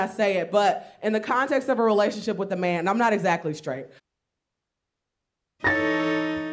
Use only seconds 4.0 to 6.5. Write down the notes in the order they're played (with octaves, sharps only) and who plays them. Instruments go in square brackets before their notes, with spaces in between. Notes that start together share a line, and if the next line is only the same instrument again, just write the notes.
[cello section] E3 A4 C#5 [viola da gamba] D#4 [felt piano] A6 A#6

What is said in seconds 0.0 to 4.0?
I say it. But in the context of a relationship with a man, I'm not exactly straight.